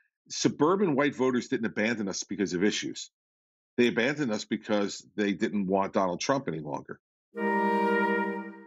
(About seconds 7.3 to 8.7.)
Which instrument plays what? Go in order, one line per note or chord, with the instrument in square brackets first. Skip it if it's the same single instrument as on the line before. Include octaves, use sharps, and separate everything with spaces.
[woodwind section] G3 G#3 E4 G4 A#4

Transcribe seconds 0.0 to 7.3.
Suburban white voters didn't abandon us because of issues. They abandoned us because they didn't want Donald Trump any longer.